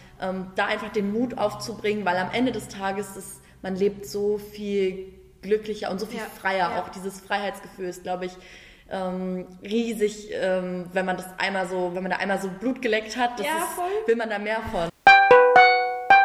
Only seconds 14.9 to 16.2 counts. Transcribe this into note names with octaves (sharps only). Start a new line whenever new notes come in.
G5
B4
F#5
G5